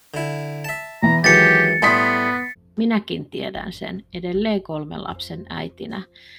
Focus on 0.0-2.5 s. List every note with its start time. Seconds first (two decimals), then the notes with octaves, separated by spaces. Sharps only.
0.14 D3 E4
0.65 E5 A5
1.03 E2 E3 A#5
1.24 D#3 E3 F#3 G#3 G4 A6 C#7
1.82 A2 G3 A3 B3 C6 D#6 B6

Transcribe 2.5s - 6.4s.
minäkin tiedän sen edelleen kolmen lapsen äitinä,